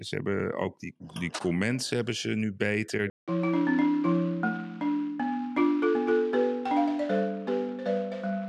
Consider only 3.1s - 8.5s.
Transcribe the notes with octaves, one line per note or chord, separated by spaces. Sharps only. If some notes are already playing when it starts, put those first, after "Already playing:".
F3 E4
E4
D4
C4
D4
F3 E4
A3
D4
B3
D4 F4
F4 A4
B3
F4 A4
B3 G4 B4
G5
D4
F5
E5
D5
G3 A4 C5
B3 G4 B4
C5
G3 B4 D5
C5 E5
G3